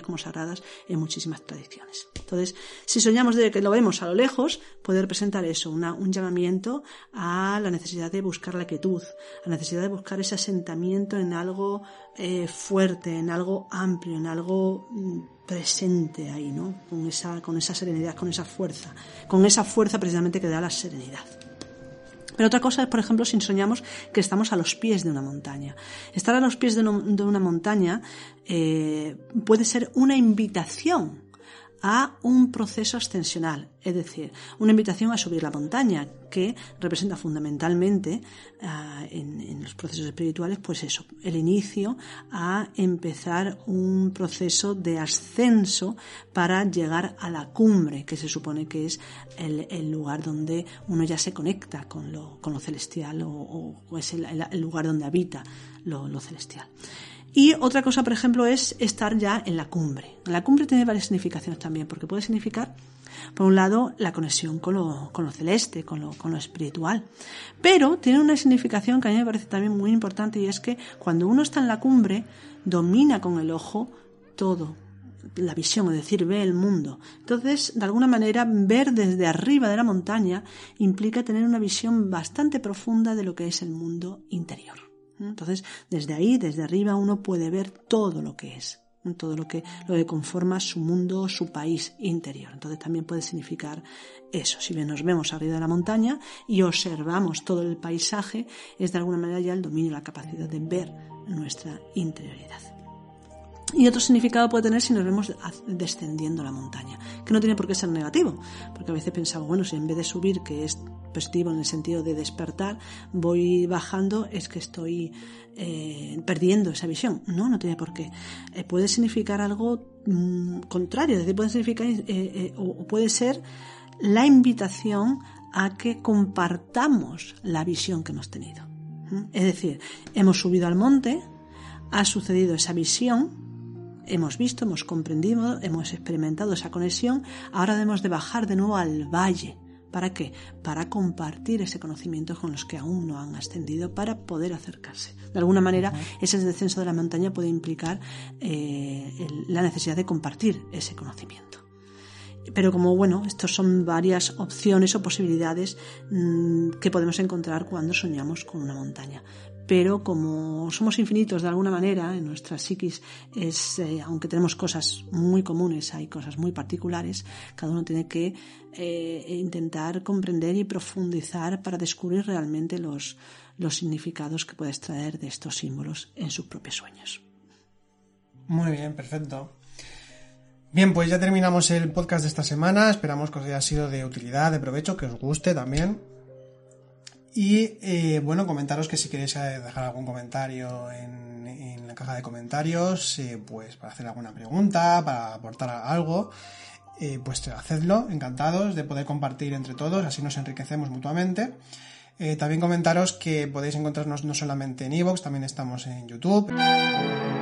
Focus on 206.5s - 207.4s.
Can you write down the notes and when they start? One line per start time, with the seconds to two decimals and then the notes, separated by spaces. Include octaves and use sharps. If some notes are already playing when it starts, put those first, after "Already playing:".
Already playing: E3 B3
206.59 G5
206.95 C#3 E3 A3